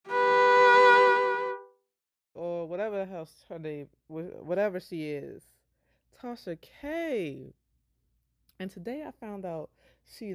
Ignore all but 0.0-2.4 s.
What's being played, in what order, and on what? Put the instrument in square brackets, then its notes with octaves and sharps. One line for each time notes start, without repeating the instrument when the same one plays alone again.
[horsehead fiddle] G4 B4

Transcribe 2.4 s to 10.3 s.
or whatever else her name, whatever she is, Tasha K. And today I found out she